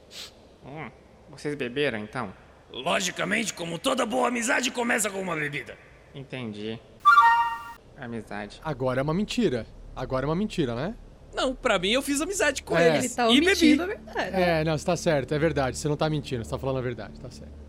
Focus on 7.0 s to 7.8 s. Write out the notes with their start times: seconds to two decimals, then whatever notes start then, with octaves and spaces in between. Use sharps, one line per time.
7.06 D6
7.11 F6
7.16 D6
7.21 A#5